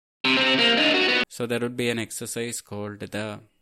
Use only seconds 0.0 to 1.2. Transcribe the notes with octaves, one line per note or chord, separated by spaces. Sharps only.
C3
C3 C4
A#3
D4 D#4
F#4
B3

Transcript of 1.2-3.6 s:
So there would be an exercise called the